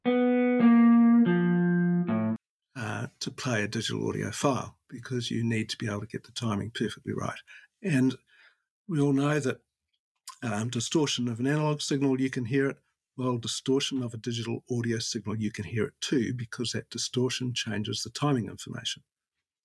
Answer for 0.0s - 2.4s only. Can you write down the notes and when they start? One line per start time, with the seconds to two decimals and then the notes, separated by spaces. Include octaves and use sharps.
0.06 B3
0.60 A#3
1.26 F3
2.08 A2